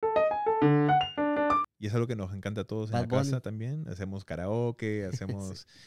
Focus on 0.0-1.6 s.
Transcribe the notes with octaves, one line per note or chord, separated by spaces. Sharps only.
A4
D#5
G#5
A4
D3
F#5
F7
D4
D4
D6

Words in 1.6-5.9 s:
Y es algo que nos encanta a todos en la casa también. Hacemos karaoke, hacemos,